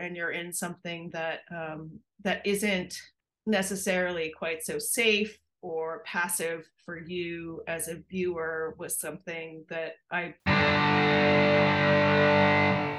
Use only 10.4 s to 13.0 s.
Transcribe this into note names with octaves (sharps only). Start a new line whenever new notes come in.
G2 D3